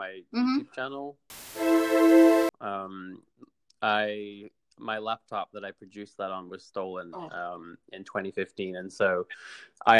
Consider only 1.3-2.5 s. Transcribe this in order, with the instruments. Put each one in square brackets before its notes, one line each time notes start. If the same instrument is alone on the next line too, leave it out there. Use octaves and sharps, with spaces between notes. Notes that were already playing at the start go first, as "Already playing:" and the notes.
[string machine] E4 A4 C5 E5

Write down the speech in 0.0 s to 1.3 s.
my Mhm. YouTube channel.